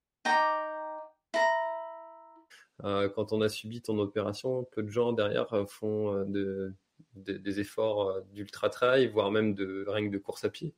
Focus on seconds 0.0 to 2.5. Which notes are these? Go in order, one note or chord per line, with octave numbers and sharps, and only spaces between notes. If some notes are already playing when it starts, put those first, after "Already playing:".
D#4 G5 A#5 D6
E4 A#5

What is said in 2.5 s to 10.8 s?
Euh, quand on a subi ton opération, peu de gens derrière font de, des efforts d'ultra trail, voire même de règne de course à pied.